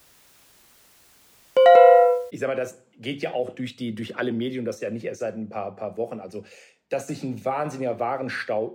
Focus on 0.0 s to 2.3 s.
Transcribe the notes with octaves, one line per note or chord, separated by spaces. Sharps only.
C5
F5
B4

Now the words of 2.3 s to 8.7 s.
ich sag mal, das geht ja auch durch die, durch alle Medien, das ja nicht erst seit ein paar, paar Wochen. Also, dass sich ein wahnsinniger Warenstau